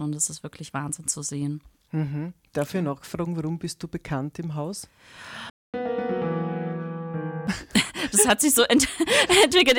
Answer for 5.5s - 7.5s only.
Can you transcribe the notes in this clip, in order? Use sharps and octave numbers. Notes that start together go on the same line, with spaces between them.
B3
A#3
B3
F#3
E3
D#3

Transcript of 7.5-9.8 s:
Das hat sich so ent entwickelt.